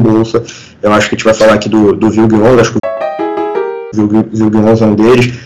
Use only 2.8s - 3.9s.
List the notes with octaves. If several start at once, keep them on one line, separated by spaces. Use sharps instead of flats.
C#5 E5
E5
D#5 G5
E4 G#4
E4 G#4
G4 A#4